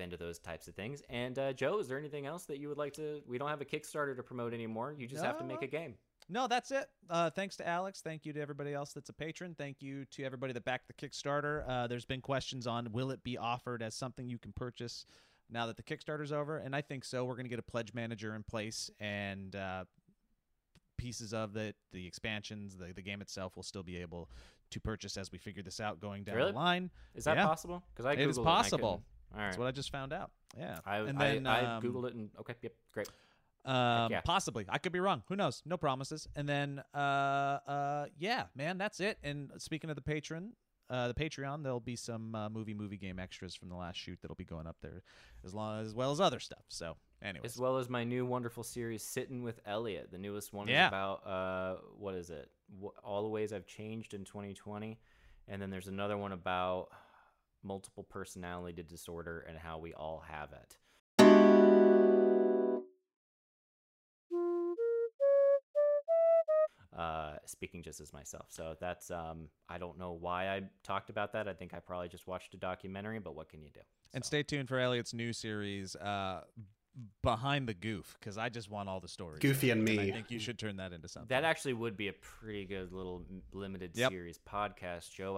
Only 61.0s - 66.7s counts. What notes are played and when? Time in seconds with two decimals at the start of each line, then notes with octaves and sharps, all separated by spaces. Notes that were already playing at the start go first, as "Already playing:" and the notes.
61.19 G#3 B3 D4 E4 F#4 G4
64.31 F4
64.77 A#4
65.20 C#5
65.75 D5
66.08 E5
66.48 D#5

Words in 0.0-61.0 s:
into those types of things. And uh, Joe, is there anything else that you would like to? We don't have a Kickstarter to promote anymore. You just have to make a game. No, that's it. Uh, thanks to Alex. Thank you to everybody else that's a patron. Thank you to everybody that backed the Kickstarter. Uh, there's been questions on will it be offered as something you can purchase now that the Kickstarter's over, and I think so. We're going to get a pledge manager in place, and uh, pieces of it, the expansions, the the game itself, will still be able to purchase as we figure this out going down Really? the line. Is that Yeah. possible? Because I It is Googled and I possible. couldn't- All right. That's what I just found out. Yeah, I, and then I, um, googled it and okay, yep, great. Um, yeah. possibly. I could be wrong. Who knows? No promises. And then, uh, uh, yeah, man, that's it. And speaking of the patron, uh, the Patreon, there'll be some uh, movie movie game extras from the last shoot that'll be going up there, as long as well as other stuff. So, anyways, as well as my new wonderful series, Sitting with Elliot. The newest one Yeah. is about uh, what is it? All the ways I've changed in 2020, and then there's another one about multiple personality disorder and how we all have it.